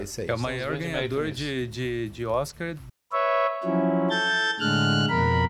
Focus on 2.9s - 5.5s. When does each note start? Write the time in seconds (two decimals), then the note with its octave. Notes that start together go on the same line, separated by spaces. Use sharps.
3.12 B4 C#5 E5
3.64 F3 F#3 C#4 E4
4.10 A4 G6 A6
4.60 A2 D3 G#3 F6 F#6
5.10 F2 B2 A#4 B5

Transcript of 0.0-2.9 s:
esse aí. É o maior ganhador de, de, de Oscar,